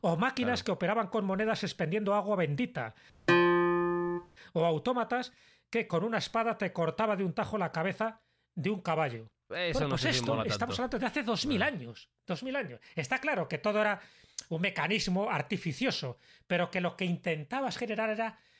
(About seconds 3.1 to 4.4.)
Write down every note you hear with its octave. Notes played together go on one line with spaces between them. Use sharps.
F3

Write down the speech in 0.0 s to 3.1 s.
O máquinas Claro. que operaban con monedas expendiendo agua bendita.